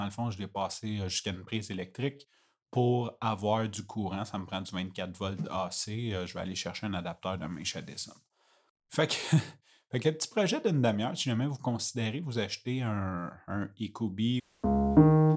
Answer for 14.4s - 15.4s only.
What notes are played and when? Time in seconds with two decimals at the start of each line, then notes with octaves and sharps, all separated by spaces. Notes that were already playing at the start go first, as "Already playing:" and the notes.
14.64 C#2
14.97 D#3